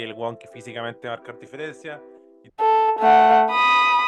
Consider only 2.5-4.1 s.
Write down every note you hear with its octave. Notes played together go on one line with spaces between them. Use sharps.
A4
A3 F#5
B5 D#6